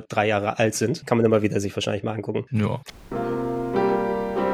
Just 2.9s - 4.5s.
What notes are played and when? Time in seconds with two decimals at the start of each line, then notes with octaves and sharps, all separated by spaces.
3.11 C3 A#3 F4
3.73 G3 A#3 G4
4.36 G3 C4 G4